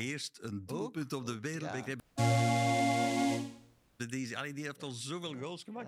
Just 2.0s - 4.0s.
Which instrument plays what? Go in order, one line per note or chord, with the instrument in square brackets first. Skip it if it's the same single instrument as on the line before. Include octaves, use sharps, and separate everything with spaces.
[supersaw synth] A#2 C#4 [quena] F5